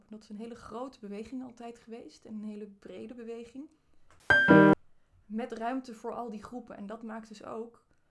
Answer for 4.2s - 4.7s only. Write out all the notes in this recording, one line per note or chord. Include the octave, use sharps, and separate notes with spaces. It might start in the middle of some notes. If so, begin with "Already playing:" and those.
G6
D#3 G3